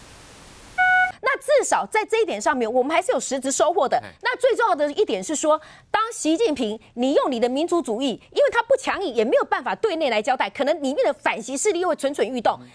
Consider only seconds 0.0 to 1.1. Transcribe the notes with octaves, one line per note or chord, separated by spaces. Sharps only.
F#5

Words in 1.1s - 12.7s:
那至少在这一点上面，我们还是有实质收获的。那最重要的一点是说，当习近平你用你的民族主义，因为他不强硬，也没有办法对内来交代，可能里面的反习势力又会蠢蠢欲动。